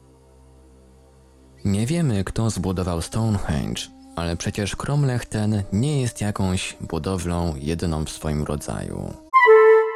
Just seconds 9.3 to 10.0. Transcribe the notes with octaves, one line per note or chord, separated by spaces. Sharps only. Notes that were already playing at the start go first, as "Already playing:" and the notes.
C6
B5
A4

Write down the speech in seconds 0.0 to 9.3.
Nie wiemy, kto zbudował Stonehenge, ale przecież Cromlech ten nie jest jakąś budowlą jedyną w swoim rodzaju.